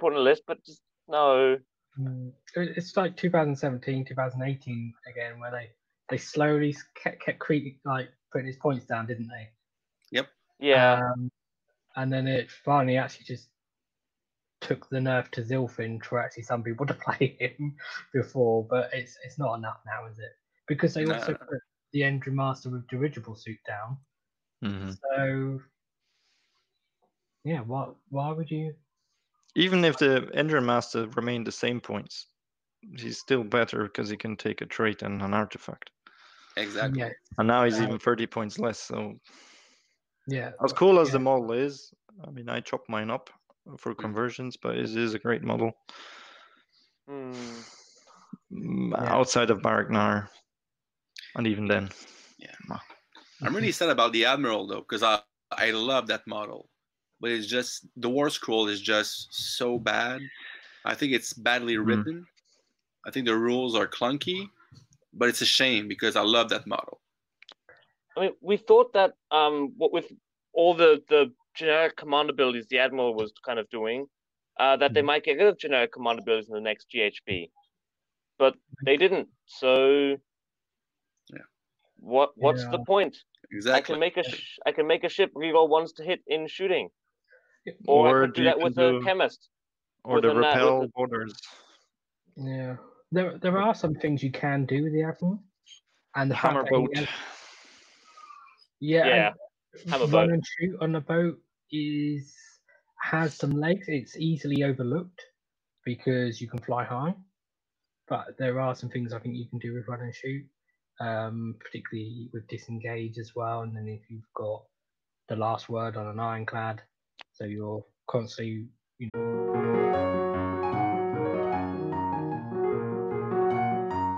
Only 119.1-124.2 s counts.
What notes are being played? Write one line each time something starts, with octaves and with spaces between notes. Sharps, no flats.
A#2 A#4
F#3
F#4
A#2 G#4
A#4
F#3 G#4
F#5
F#2 C#5
F#3
F#2
F#3
G#5
G#2 F#5
F#3
G#2 A#4
C#5
F#3 D#5
F#5
F#2 G#5
D#3 F#3
F#2 A#5
D#3 F#3 G#5
A#2 G#5
F#3 F#4
G#4
A#2 A#4
F#3
A#2 G#4
G#4
F#3 F#4
F#4
A#2 F#5
F#3
F#2 A#5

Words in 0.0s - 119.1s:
put on a list, but just no. Mm. It's like 2017, 2018 again, where they they slowly kept kept creeping, like putting his points down, didn't they? Yep. Yeah. Um, and then it finally actually just took the nerf to Zilfin for actually some people to play him before, but it's it's not enough now, is it? because they also no. put the Endrin Master with dirigible suit down. Mm-hmm. So, yeah, why why would you? Even if the Endrin Master remained the same points, he's still better because he can take a trait and an artifact. Exactly. Yeah. And now he's even 30 points less. So, yeah. As cool as yeah. the model is, I mean, I chop mine up for mm. conversions, but it is a great model. Mm. Outside of Barak Nar, and even then, yeah. I'm really sad about the Admiral though, because I I love that model, but it's just the War Scroll is just so bad. I think it's badly mm-hmm. written. Mm. I think the rules are clunky, but it's a shame because I love that model. I mean, we thought that um, what with all the the generic command abilities the Admiral was kind of doing, uh, that they mm-hmm. might get rid of generic command abilities in the next GHB, but they didn't. So yeah. what What's yeah. the point? Exactly. I can make a sh- I can make a ship reroll ones to hit in shooting, or, or I could do that with do, a chemist, or the repel nat- borders. Yeah, there there are some things you can do with the admiral, and the hammer boat. Has, yeah, yeah, hammer run boat. and shoot on the boat is has some legs. It's easily overlooked because you can fly high, but there are some things I think you can do with run and shoot um, particularly with disengage as well. And then if you've got the last word on an ironclad, so you're constantly, you